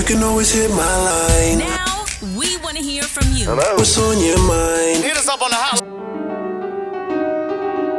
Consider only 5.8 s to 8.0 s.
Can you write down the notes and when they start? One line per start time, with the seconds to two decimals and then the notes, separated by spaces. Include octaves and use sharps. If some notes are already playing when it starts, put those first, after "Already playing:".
Already playing: G3
5.98 A3
6.14 D#4
6.29 F#4
6.61 G4
6.93 F#4
7.10 D#4
7.49 G4
7.62 F#4
7.76 D#4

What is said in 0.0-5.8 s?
You can always hit my line. Now we want to hear from you. Hello. What's on your mind? Hit us up on the hotline.